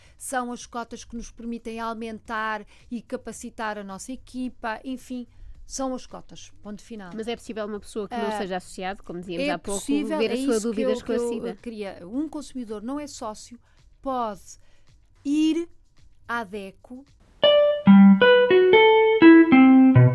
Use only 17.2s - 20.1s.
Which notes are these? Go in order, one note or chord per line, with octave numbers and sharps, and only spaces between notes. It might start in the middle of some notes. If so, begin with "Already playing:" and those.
D5
G3
B4
F#4
A4
E4
C4
B2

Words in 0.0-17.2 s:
são as cotas que nos permitem aumentar e capacitar a nossa equipa, enfim, são as cotas. Ponto final. Mas é possível uma pessoa que não Ah, seja associado, como dizíamos é há pouco, possível, ver a é sua isso dúvida esclarecida. queria. Um consumidor não é sócio, pode ir à DECO,